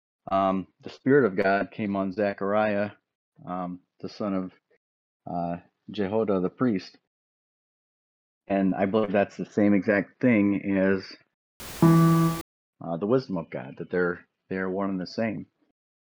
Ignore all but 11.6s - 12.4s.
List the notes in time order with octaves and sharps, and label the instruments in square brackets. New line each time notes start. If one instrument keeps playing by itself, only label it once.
[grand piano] E3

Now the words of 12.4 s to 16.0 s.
uh, the wisdom of God, that they're they're one and the same.